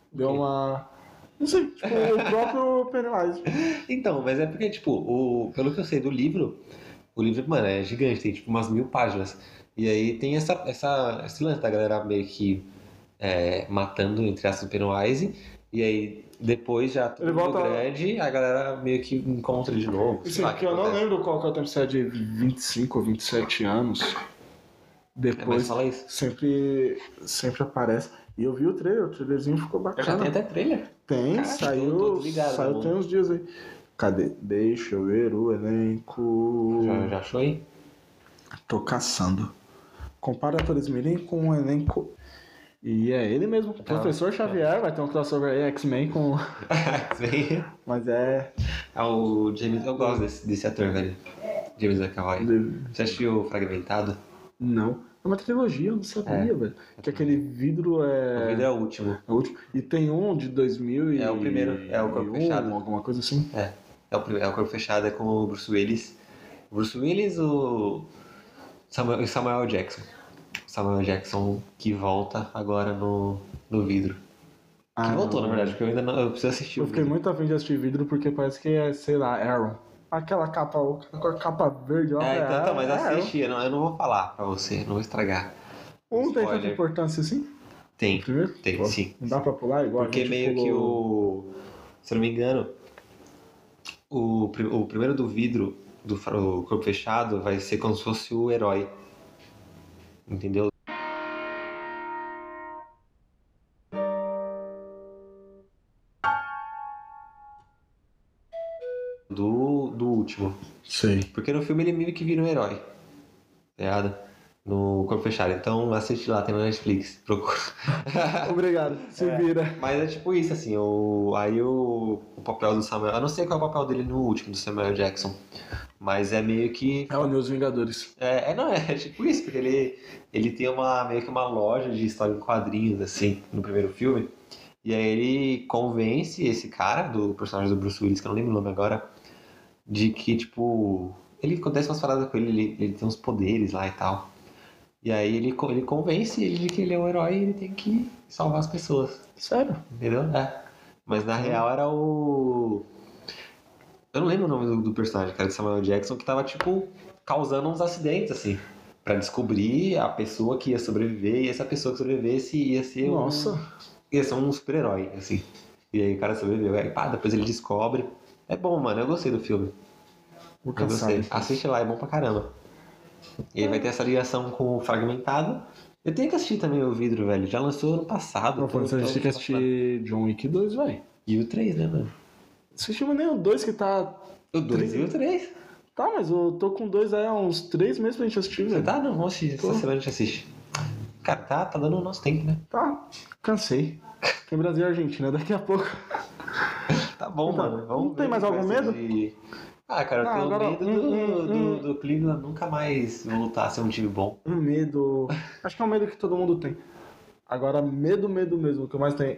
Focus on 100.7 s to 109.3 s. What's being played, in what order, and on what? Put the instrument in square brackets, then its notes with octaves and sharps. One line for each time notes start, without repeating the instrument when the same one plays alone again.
[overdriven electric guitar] D#4 F4
[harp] G3 D#4 G4 A#4 D5
[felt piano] G#5 A5 C#6 F6 G6
[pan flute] E5
B4